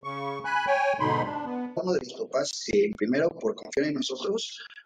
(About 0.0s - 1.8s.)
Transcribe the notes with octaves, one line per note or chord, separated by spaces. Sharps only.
C#3 C#6
G#5 B5 F#6
C#5 G5 G#5
G#2 B2 D3 D#4 B5 C6
D4
B3